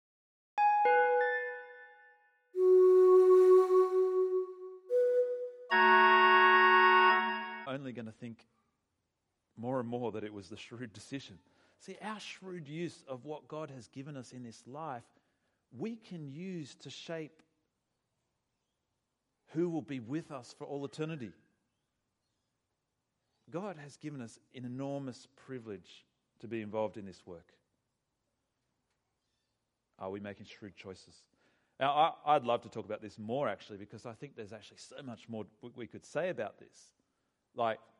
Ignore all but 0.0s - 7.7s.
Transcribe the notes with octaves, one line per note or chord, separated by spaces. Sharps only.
G#5
B4
A6
F#4
B4
A3 F#4 A#5 G#6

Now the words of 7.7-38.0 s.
only going to think more and more that it was the shrewd decision. See, our shrewd use of what God has given us in this life, we can use to shape who will be with us for all eternity. God has given us an enormous privilege to be involved in this work. Are we making shrewd choices? Now, I, would love to talk about this more actually, because I think there's actually so much more we could say about this. Like,